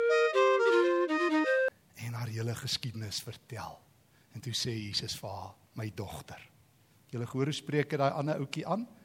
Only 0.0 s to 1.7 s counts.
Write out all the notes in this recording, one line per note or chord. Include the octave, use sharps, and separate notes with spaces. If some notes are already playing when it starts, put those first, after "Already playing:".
Already playing: A#4
D#5
G4 C5
A#4
G4
F4
C5
D#4 D#5
F4
D#4 D#5
C5